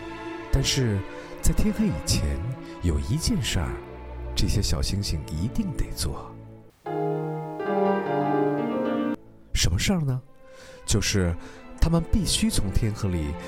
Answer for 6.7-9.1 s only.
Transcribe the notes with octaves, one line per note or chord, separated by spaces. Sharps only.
D#3 F4 G#4
G4
G3 F4 G#4
G4 A#4
D3 F4 G#4
G#4
D#4 G4
A#3
C4
A#3 D4